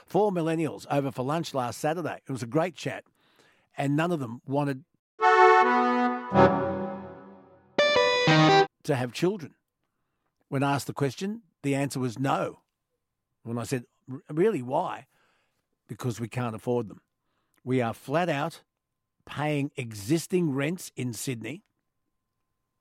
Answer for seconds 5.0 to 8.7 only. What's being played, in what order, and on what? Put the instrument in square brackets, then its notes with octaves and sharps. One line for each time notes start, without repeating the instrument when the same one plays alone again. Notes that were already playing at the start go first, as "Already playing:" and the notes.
[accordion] F#4 A4
B3
F#2 C3 E3 F#3 G3
[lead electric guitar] D5
B4
D#3 D#4
G4